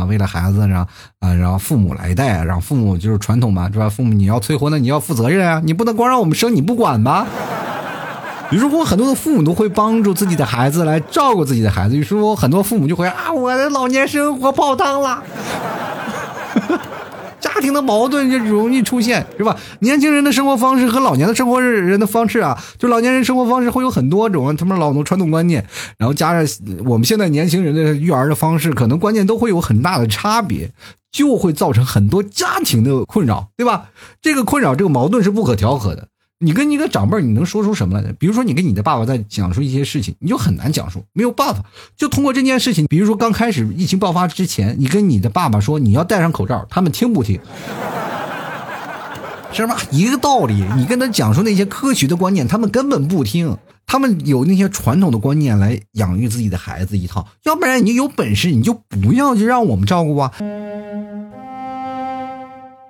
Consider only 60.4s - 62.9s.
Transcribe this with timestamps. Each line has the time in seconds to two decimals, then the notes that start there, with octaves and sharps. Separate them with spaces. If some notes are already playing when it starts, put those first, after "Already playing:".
Already playing: G#3
61.36 C4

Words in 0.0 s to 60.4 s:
为了孩子，然后啊，然后父母来带，然后父母就是传统嘛，是吧？父母你要催婚，那你要负责任啊，你不能光让我们生，你不管吧？于是乎，很多的父母都会帮助自己的孩子来照顾自己的孩子。于是乎，很多父母就会啊，我的老年生活泡汤了。家庭的矛盾就容易出现，是吧？年轻人的生活方式和老年的生活人的方式啊，就老年人生活方式会有很多种，他们老的传统观念，然后加上我们现在年轻人的育儿的方式，可能观念都会有很大的差别，就会造成很多家庭的困扰，对吧？这个困扰，这个矛盾是不可调和的。你跟一个长辈你能说出什么来？比如说，你跟你的爸爸在讲述一些事情，你就很难讲述，没有办法。就通过这件事情，比如说刚开始疫情爆发之前，你跟你的爸爸说你要戴上口罩，他们听不听？是吧？一个道理，你跟他讲述那些科学的观念，他们根本不听。他们有那些传统的观念来养育自己的孩子一套，要不然你有本事你就不要就让我们照顾啊。